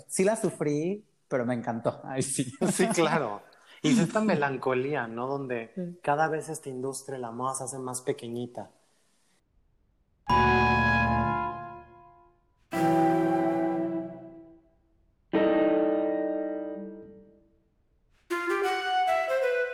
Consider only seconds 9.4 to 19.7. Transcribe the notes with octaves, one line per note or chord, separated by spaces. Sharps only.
D2 A#2 F#4 G#5 B5
F4
C3 E3 F#3 E4 G5
G3 D#4 E4 A4
F4
G4
F#5
E5
C5
B4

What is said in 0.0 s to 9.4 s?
Sí la sufrí, pero me encantó. Ay, sí. Sí, claro. Y es esta melancolía, ¿no? Donde cada vez esta industria, la moda se hace más pequeñita.